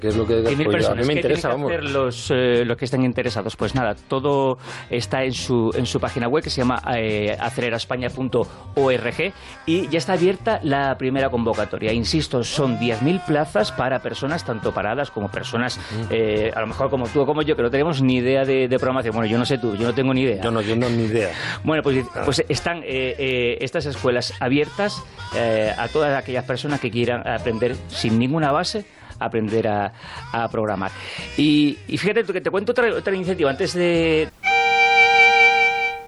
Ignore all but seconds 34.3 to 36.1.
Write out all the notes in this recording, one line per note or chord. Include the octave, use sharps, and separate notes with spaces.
A#4 G5